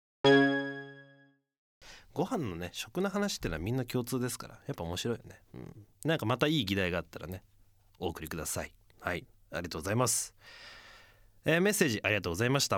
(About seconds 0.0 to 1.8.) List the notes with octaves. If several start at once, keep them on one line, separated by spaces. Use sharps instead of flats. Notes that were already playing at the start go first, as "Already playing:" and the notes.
C#3 G#6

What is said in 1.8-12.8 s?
ご飯のね食の話ってのはみんな共通ですからやっぱ面白いよね、うん、なんかまたいい議題があったらねお送りください。はい。ありがとうございます。えーメッセージありがとうございました。